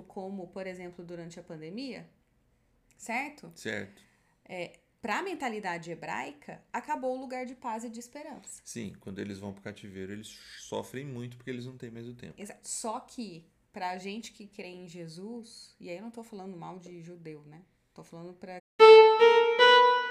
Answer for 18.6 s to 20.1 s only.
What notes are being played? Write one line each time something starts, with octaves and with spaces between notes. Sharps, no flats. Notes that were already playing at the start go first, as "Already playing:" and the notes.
A4
A#4
B4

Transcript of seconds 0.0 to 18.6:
como, por exemplo, durante a pandemia, certo? Certo. É, para a mentalidade hebraica, acabou o lugar de paz e de esperança. Sim, quando eles vão para o cativeiro, eles sofrem muito porque eles não têm mais o tempo. Exato. Só que, para a gente que crê em Jesus, e aí eu não estou falando mal de judeu, né? Estou falando para